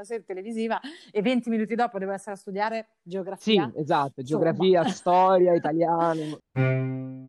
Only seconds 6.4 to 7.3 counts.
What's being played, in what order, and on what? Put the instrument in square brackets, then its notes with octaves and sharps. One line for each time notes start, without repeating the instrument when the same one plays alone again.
[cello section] C3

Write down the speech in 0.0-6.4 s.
serie televisiva, e 20 minuti dopo devo essere a studiare geografia. Sì, esatto, geografia, insomma. storia, italiano.